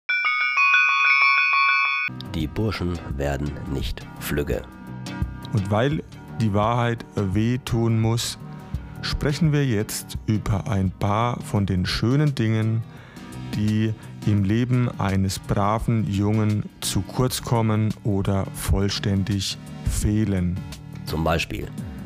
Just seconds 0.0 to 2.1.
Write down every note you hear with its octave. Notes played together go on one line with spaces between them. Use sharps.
F#6 D7
D#6 C#7
F#6 D7
C#6 D#7
F#6 D#7
C#6
D#7
F#6 D7
C#7
C#6 D7
F#6 D#7
C#6
F#6
C#6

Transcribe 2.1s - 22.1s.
die Burschen werden nicht flügge. Und weil die Wahrheit wehtun muss, sprechen wir jetzt über ein paar von den schönen Dingen, die im Leben eines braven Jungen zu kurz kommen oder vollständig fehlen. Zum Beispiel